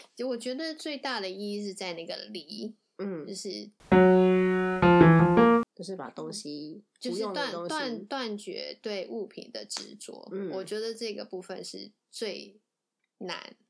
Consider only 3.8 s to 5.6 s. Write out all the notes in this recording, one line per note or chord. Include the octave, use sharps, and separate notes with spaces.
F#3
F3
E3
F3
A#3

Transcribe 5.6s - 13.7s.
就是把东西，就是断断断绝对物品的执着。嗯，我觉得这个部分是最难。